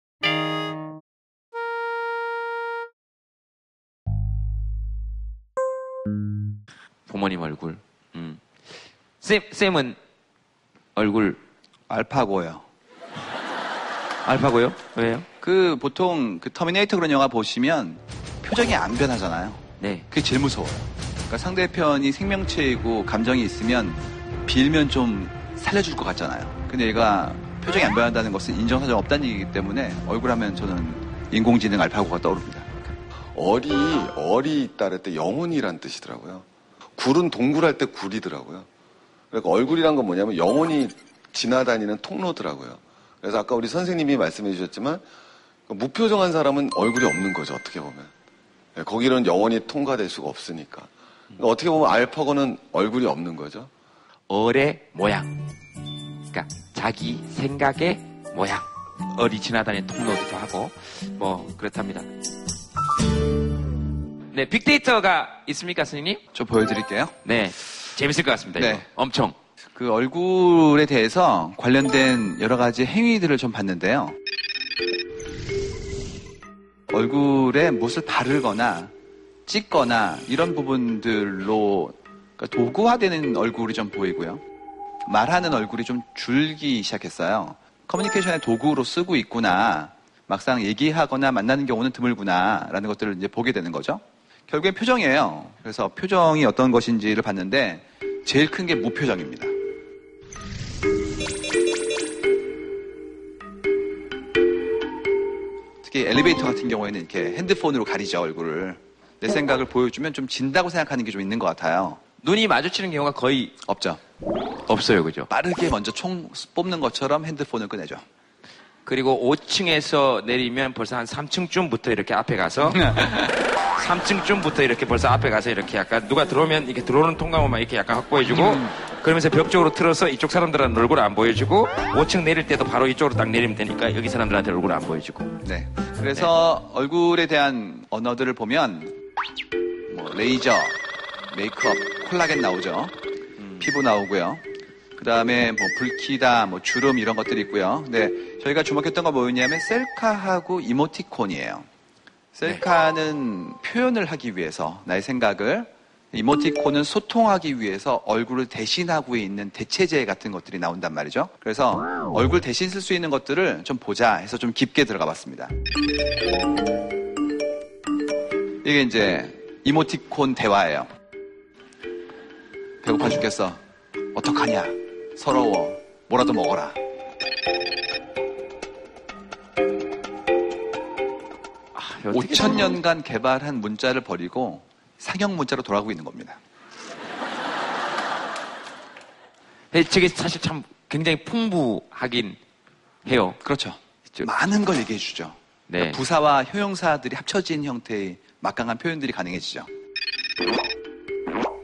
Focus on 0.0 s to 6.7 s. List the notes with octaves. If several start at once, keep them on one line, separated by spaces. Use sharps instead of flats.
D#3 G#4 D5 F5
A#4
G#1
C5
G#2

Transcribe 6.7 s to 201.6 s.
부모님 얼굴. 음. 쌤, 쌤은 얼굴. 알파고요. 알파고요? 왜요? 그 보통 그 터미네이터 그런 영화 보시면 표정이 안 변하잖아요. 네. 그게 제일 무서워요. 그러니까 상대편이 생명체이고 감정이 있으면 빌면 좀 살려줄 것 같잖아요. 근데 얘가 표정이 안 변한다는 것은 인정사정 없다는 얘기이기 때문에 얼굴 하면 저는 인공지능 알파고가 떠오릅니다. 얼이 얼이 있다 때 영혼이란 뜻이더라고요. 굴은 동굴할 때 굴이더라고요. 그러니까 얼굴이란 건 뭐냐면 영혼이 지나다니는 통로더라고요. 그래서 아까 우리 선생님이 말씀해 주셨지만 그 무표정한 사람은 얼굴이 없는 거죠. 어떻게 보면 네, 거기는 영혼이 통과될 수가 없으니까. 그러니까 어떻게 보면 알파고는 얼굴이 없는 거죠. 얼의 모양. 그러니까 자기 생각의 모양. 얼이 지나다니는 통로기도 하고 뭐 그렇답니다. 네, 빅데이터가 있습니까, 선생님? 좀 보여드릴게요. 네, 재밌을 것 같습니다. 이거. 네. 엄청. 그 얼굴에 대해서 관련된 여러 가지 행위들을 좀 봤는데요. 얼굴에 무엇을 바르거나 찍거나 이런 부분들로 그러니까 도구화되는 얼굴이 좀 보이고요. 말하는 얼굴이 좀 줄기 시작했어요. 커뮤니케이션의 도구로 쓰고 있구나. 막상 얘기하거나 만나는 경우는 드물구나. 라는 것들을 이제 보게 되는 거죠. 결국엔 표정이에요. 그래서 표정이 어떤 것인지를 봤는데 제일 큰 게 무표정입니다. 특히 엘리베이터 같은 경우에는 이렇게 핸드폰으로 가리죠, 얼굴을. 내 생각을 보여주면 좀 진다고 생각하는 게 좀 있는 것 같아요. 눈이 마주치는 경우가 거의 없죠. 없어요, 그죠? 빠르게 먼저 총 뽑는 것처럼 핸드폰을 꺼내죠. 그리고 5층에서 내리면 벌써 한 3층쯤부터 이렇게 앞에 가서 3층쯤부터 이렇게 벌써 앞에 가서 이렇게 약간 누가 들어오면 이렇게 들어오는 통과만 이렇게 약간 확보해주고 그러면서 벽 쪽으로 틀어서 이쪽 사람들한테 얼굴 안 보여주고 5층 내릴 때도 바로 이쪽으로 딱 내리면 되니까 여기 사람들한테 얼굴 안 보여주고 네. 그래서 얼굴에 대한 언어들을 보면 뭐 레이저, 메이크업, 콜라겐 나오죠. 피부 나오고요. 그 다음에 뭐 붉히다, 뭐 주름 이런 것들이 있고요. 근데 저희가 주목했던 건 뭐였냐면 셀카하고 이모티콘이에요. 셀카는 표현을 하기 위해서 나의 생각을 이모티콘은 소통하기 위해서 얼굴을 대신하고 있는 대체제 같은 것들이 나온단 말이죠. 그래서 얼굴 대신 쓸 수 있는 것들을 좀 보자 해서 좀 깊게 들어가 봤습니다. 이게 이제 이모티콘 대화예요. 배고파 죽겠어. 어떡하냐? 서러워. 뭐라도 먹어라. 5천 년간 개발한 문자를 버리고 상형 문자로 돌아가고 있는 겁니다. 네, 저게 사실 참 굉장히 풍부하긴 해요. 그렇죠. 많은 걸 얘기해 주죠. 네. 그러니까 부사와 효용사들이 합쳐진 형태의 막강한 표현들이 가능해지죠.